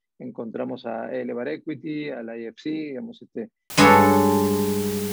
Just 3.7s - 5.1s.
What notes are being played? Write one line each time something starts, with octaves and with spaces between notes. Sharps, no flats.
G2 G#3 D4 F#4 A4 C#5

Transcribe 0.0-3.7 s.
encontramos a Elevar Equity, a la IFC, digamos, este,